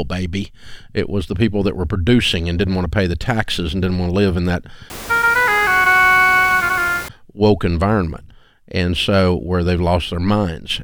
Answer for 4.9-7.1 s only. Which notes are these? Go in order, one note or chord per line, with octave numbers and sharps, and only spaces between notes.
A#4
A#4
B4
G#4
F#4
F#4
F4
F#4
F4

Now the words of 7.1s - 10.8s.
woke environment. And so where they've lost their minds,